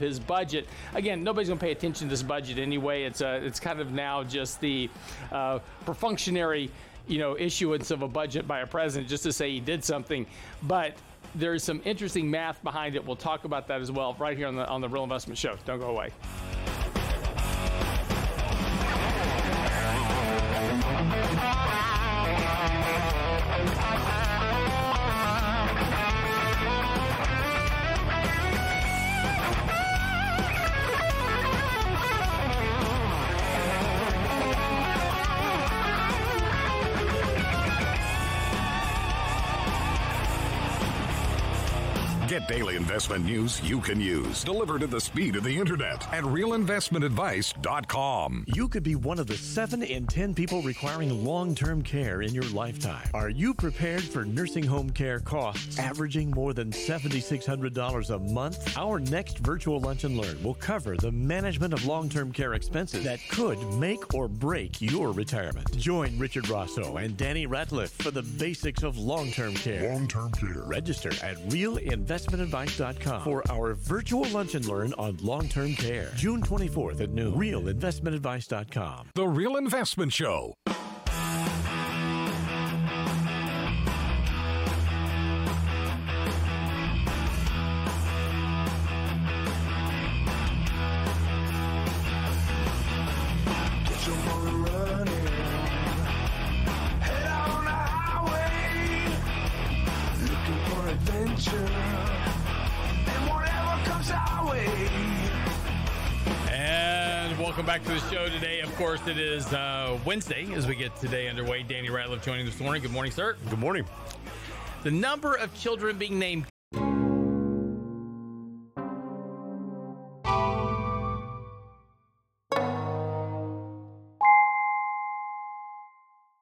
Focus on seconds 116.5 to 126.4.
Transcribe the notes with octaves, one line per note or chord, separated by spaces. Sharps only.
C#2 A#2 C#4
C#3 G3 C4
B1 G#2 A3 A#3 G4 B4 C#6 D6
G#2 D#3 B3 C#5
G#5 C6 C7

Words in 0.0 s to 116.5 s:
his budget. Again, nobody's going to pay attention to this budget anyway. It's uh, it's kind of now just the uh, perfunctory you know, issuance of a budget by a president just to say he did something. But there's some interesting math behind it. We'll talk about that as well right here on the on the Real Investment Show. Don't go away. Daily investment news you can use, delivered at the speed of the internet at realinvestmentadvice.com. You could be one of the 7 in 10 people requiring long term care in your lifetime. Are you prepared for nursing home care costs averaging more than $7,600 a month? Our next virtual lunch and learn will cover the management of long term care expenses that could make or break your retirement. Join Richard Rosso and Danny Ratliff for the basics of long term care. Long term care. Register at Real For our virtual lunch and learn on long term care. June 24th at noon. Realinvestmentadvice.com. The Real Investment Show. Back to the show today. Of course, it is uh, Wednesday as we get today underway. Danny Ratliff joining this morning. Good morning, sir. Good morning. The number of children being named